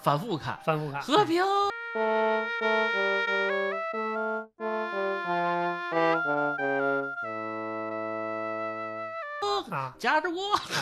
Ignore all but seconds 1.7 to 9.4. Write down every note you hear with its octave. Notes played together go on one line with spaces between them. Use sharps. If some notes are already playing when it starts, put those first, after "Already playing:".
Already playing: A#4
A3
A3 A#4
G3
G3 A#4
C#5
E5
A3 E5
F5
A3 F4
G3
F3
E3 G4
F5
D3
F5
C#3 G5
F5
F5
F5
A2 E5
E5
D5